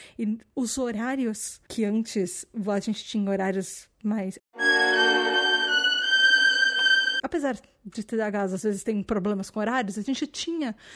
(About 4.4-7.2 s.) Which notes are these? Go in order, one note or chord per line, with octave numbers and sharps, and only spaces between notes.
A#3 D4 F#4 A4 G#6
G6
G6
F#6
G6
G6